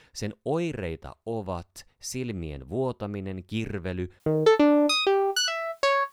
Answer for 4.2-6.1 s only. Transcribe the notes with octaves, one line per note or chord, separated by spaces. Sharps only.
D#3
A4
D4
D#6
G4
F#6
E5
C#5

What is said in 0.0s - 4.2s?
Sen oireita ovat silmien vuotaminen, kirvely,